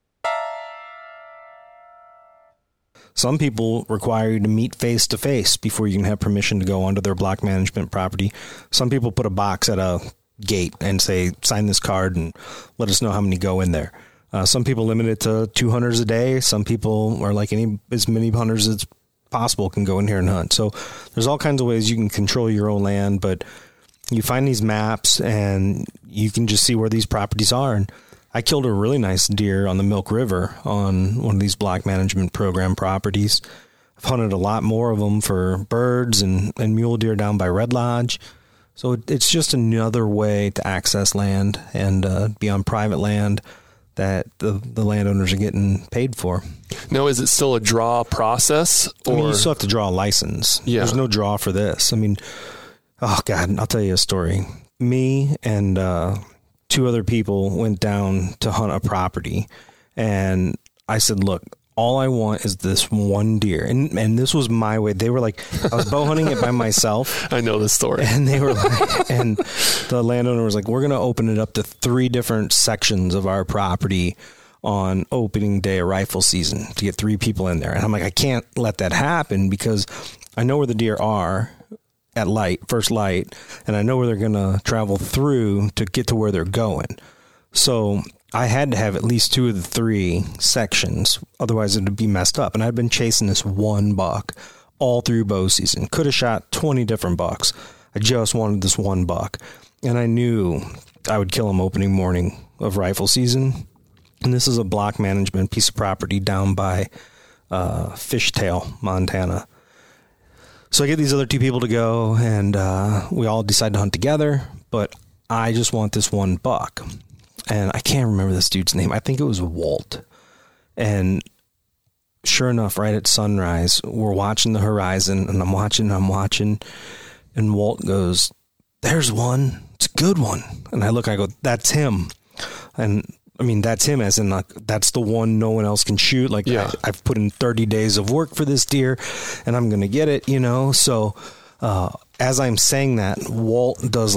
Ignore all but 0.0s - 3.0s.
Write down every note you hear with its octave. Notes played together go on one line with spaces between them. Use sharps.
D5 E5 F5 A5 A#5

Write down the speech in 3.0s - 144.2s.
Some people require you to meet face to face before you can have permission to go onto their block management property. Some people put a box at a gate and say, sign this card and let us know how many go in there. Uh, some people limit it to two hunters a day. Some people are like any as many hunters as possible can go in here and hunt. So there's all kinds of ways you can control your own land, but you find these maps and you can just see where these properties are. And I killed a really nice deer on the Milk River on one of these block management program properties. I've hunted a lot more of them for birds and, and mule deer down by Red Lodge. So it, it's just another way to access land and uh, be on private land that the, the landowners are getting paid for. Now, is it still a draw process? Or I mean, you still have to draw a license. Yeah. There's no draw for this. I mean, oh God, I'll tell you a story. Me and uh, two other people went down to hunt a property, and I said, "Look, all I want is this one deer," and and this was my way. They were like, I was bow hunting it by myself. I know the story. And they were like, and the landowner was like, we're going to open it up to three different sections of our property on opening day of rifle season to get three people in there. And I'm like, I can't let that happen because I know where the deer are at light, first light, and I know where they're going to travel through to get to where they're going. So I had to have at least two of the three sections, otherwise it would be messed up. And I'd been chasing this one buck all through bow season. Could have shot 20 different bucks. I just wanted this one buck. And I knew I would kill him opening morning of rifle season. And this is a block management piece of property down by uh, Fishtail, Montana. So I get these other two people to go, and uh, we all decide to hunt together. But I just want this one buck, and I can't remember this dude's name. I think it was Walt. And sure enough, right at sunrise, we're watching the horizon, and I'm watching, I'm watching, and Walt goes, "There's one. It's a good one." And I look, I go, "That's him." And I mean, that's him, as in like that's the one no one else can shoot. Like Yeah. I, I've put in 30 days of work for this deer, and I'm gonna get it. You know, so. Uh, as I'm saying that, Walt does